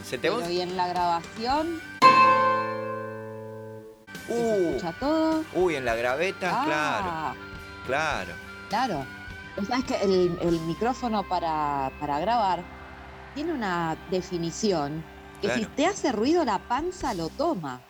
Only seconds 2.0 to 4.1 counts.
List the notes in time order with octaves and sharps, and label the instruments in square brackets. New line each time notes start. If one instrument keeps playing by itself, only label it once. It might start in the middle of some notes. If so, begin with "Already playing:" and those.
[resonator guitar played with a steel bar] A2 C5 [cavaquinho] C6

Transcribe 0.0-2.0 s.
Se te Pero y en la grabación